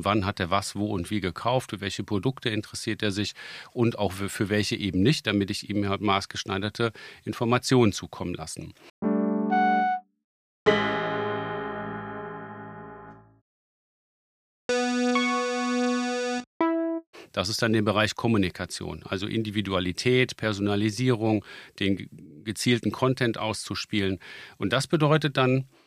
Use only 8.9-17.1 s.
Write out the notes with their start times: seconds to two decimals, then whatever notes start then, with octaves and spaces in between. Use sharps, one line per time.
9.02 G3 A3 D4
9.51 F#5
10.66 A1 G#3 B6 F#7
14.69 B3
15.15 C#6
16.61 E4